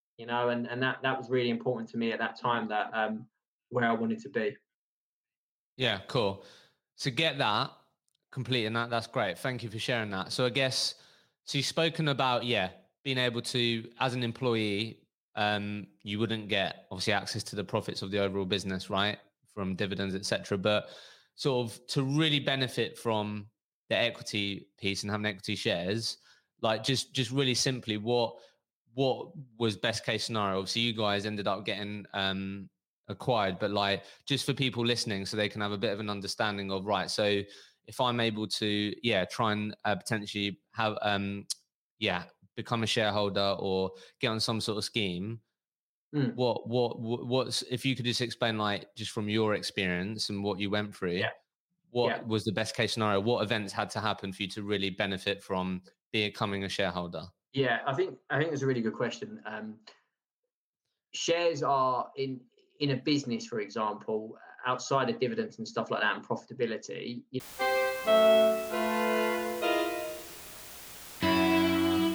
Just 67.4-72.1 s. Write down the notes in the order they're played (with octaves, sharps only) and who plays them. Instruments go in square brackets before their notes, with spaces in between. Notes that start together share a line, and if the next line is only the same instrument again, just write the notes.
[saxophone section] G4 C5
F#2 A3 E5
A3 F4 B4
E4 F4 G#4 A#4 D#5 F5
[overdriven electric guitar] F#2 [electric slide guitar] E4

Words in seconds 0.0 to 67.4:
you know, and and that that was really important to me at that time. That um, where I wanted to be. Yeah, cool. To get that complete and that that's great. Thank you for sharing that. So I guess so you've spoken about yeah being able to, as an employee, um, you wouldn't get obviously access to the profits of the overall business, right, from dividends, etc. But sort of to really benefit from the equity piece and having equity shares, like just just really simply, what what was best case scenario? Obviously, you guys ended up getting um, acquired, but like just for people listening, so they can have a bit of an understanding of right. So if I'm able to, yeah, try and uh, potentially have, um, yeah, become a shareholder or get on some sort of scheme mm. what what what's if you could just explain like just from your experience and what you went through yeah. what yeah. was the best case scenario what events had to happen for you to really benefit from becoming a shareholder yeah i think i think it's a really good question um, shares are in in a business for example outside of dividends and stuff like that and profitability you